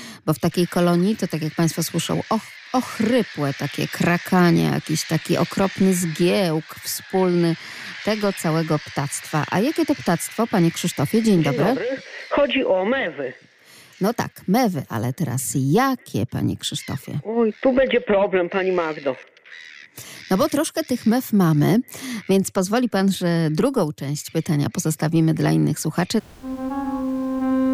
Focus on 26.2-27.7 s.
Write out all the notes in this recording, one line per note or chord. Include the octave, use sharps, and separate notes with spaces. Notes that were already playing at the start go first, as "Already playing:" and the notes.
C4
C4
C#4
C4
C4